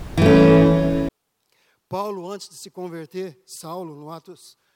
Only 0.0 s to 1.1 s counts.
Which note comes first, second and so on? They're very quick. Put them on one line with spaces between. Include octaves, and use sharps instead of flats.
E3 A3 C#4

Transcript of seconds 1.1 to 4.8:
Paulo, antes de se converter, Saulo, no, Atos,